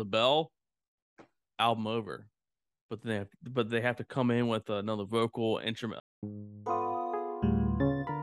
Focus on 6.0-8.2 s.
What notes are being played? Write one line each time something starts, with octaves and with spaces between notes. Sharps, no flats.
G#2
B3 F4 A4 D5 D#6
G#4
D2 A2 G3
C#3 C#4 A6
D3 A#4 B5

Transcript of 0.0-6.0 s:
bell, album over. But they have, but they have to come in with another vocal instrument,